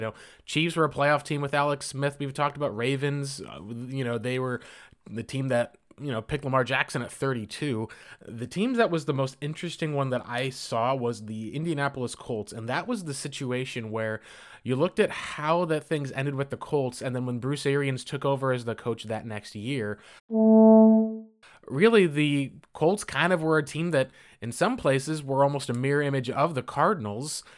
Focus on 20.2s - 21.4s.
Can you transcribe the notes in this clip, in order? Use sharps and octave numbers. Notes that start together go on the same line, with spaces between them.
A3